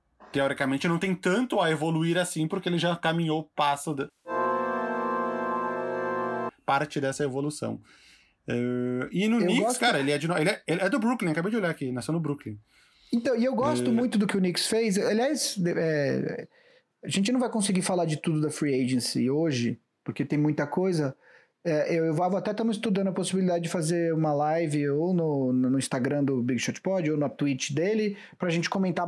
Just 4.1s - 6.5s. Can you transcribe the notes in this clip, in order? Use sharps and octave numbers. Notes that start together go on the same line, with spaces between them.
B2 F3 A#3 E4 C5 A5